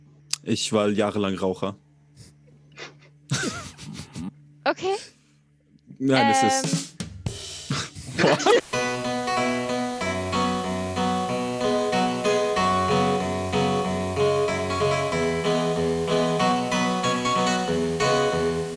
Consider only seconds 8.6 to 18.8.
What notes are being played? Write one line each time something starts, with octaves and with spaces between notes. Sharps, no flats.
B2 B3 B4
B3
F#4
B2 E4
B3
F#2 E4
F#3 B3 C#4
F#2
F#3 B3
B2
G#3 B3
B2 F#3 F#4
G#3 B3 G#4
F#2 F#3 F#4
C#3 F#3 B3
F#2
C#3 F#3 B3
F#2
C#3 G#3
F#2 E4
C#4
C#3 G#3
E4
E2 E4
E3 G#3 B3
E2
E3 G#3 B3
B2 F#3 F#4
F#3 B3 B4
B2 C#4 C#5
C#4 C#5
F#3 B3
F#4 F#5
E2
C#3 G#3 B3 F#4 F#5
E2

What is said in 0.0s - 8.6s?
Ich war jahrelang Raucher. Okay. Nein, ähm, es ist.